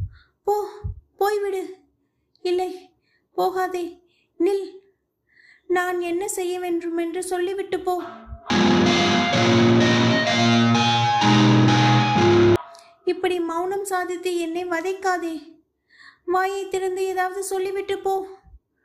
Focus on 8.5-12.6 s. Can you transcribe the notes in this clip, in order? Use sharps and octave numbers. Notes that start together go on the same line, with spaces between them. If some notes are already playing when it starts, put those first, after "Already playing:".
Already playing: F#2 F3 G#3 B3 G#5
F5
A#2 F3 C#4 F4 C#5
D#5
A#2 F3 A#3 F5
G#5
B2 G#3 D#4 A#5
G#5
G#2 F3 B3 F4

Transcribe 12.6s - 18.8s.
இப்படி மௌனம் சாதித்து என்னை வதைக்காதே. வாயை திறந்து ஏதாவது சொல்லிவிட்டு போ.